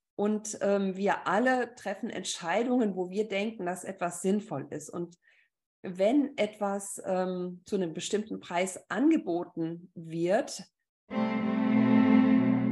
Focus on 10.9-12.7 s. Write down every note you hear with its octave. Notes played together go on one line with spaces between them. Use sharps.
C3 G3 A3 C4
C3 G3 A3 C4
B2 F#3
A2 G3
B2 F#3